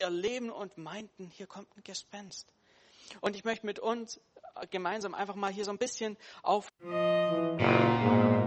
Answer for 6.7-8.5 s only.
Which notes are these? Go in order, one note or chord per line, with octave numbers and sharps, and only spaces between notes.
F3 D#5
E3
F#1 A#2 F4
G#2 B2 A#3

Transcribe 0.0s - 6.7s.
ihr Leben und meinten, hier kommt ein Gespenst. Und ich möchte mit uns gemeinsam einfach mal hier so ein bisschen auf